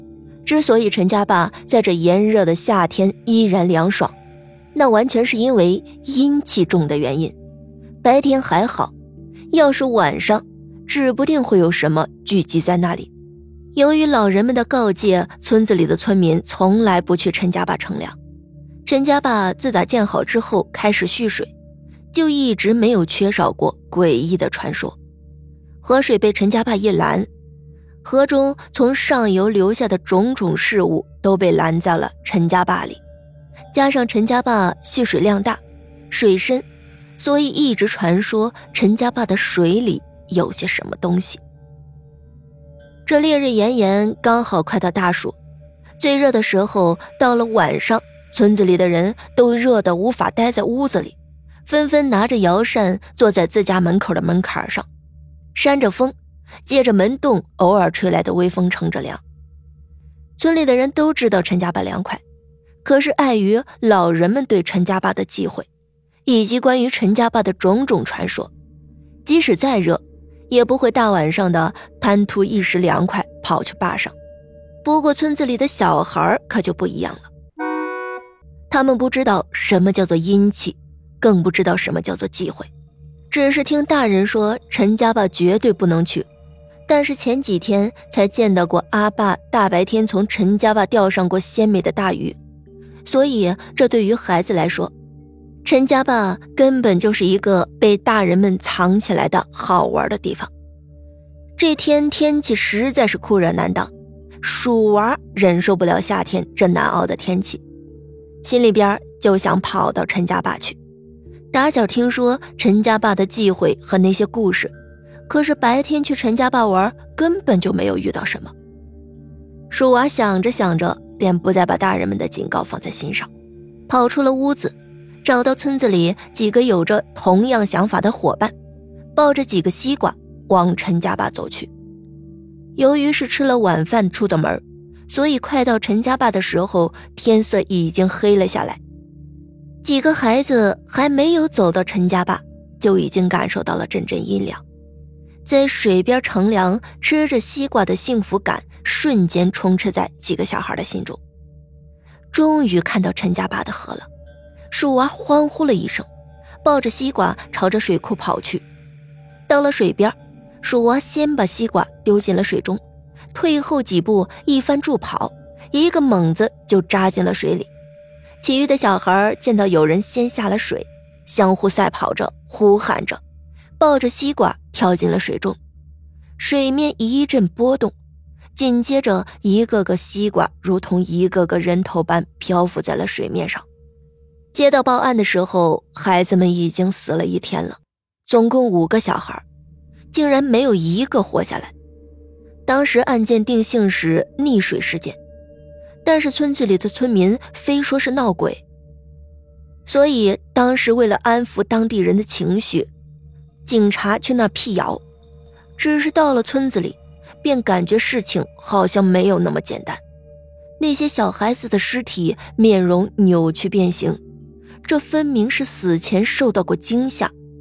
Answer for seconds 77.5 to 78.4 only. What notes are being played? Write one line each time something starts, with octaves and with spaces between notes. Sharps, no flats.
D#4 F#4 B4 F#5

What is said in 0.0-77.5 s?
之所以陈家坝在这炎热的夏天依然凉爽，那完全是因为阴气重的原因。白天还好。要是晚上，指不定会有什么聚集在那里。由于老人们的告诫，村子里的村民从来不去陈家坝乘凉。陈家坝自打建好之后开始蓄水，就一直没有缺少过诡异的传说。河水被陈家坝一拦，河中从上游流下的种种事物都被拦在了陈家坝里。加上陈家坝蓄水量大，水深。所以一直传说陈家坝的水里有些什么东西。这烈日炎炎，刚好快到大暑，最热的时候到了晚上，村子里的人都热得无法待在屋子里，纷纷拿着摇扇坐在自家门口的门槛上，扇着风，借着门洞偶尔吹来的微风乘着凉。村里的人都知道陈家坝凉快，可是碍于老人们对陈家坝的忌讳。以及关于陈家坝的种种传说，即使再热，也不会大晚上的贪图一时凉快跑去坝上。不过村子里的小孩可就不一样了，